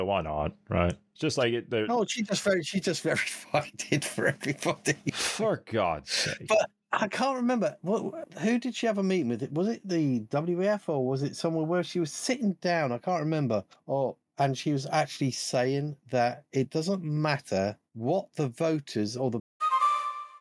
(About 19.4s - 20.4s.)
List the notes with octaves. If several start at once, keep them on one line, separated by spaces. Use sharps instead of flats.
D#6
C6
D6